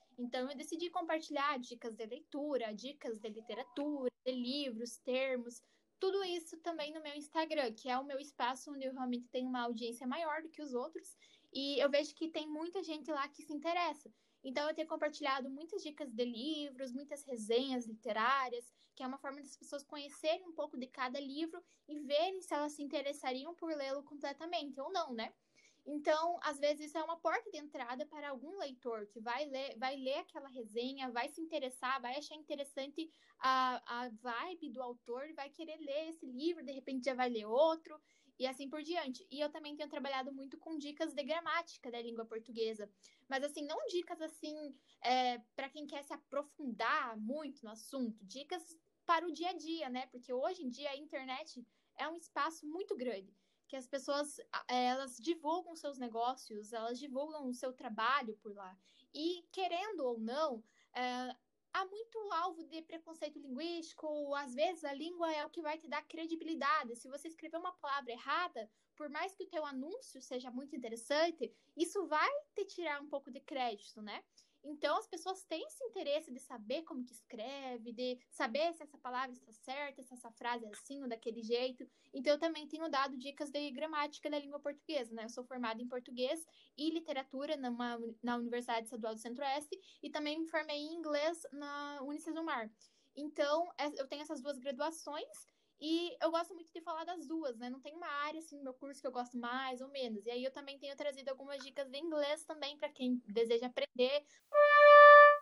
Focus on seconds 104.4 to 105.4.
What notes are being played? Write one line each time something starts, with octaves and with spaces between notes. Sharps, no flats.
D5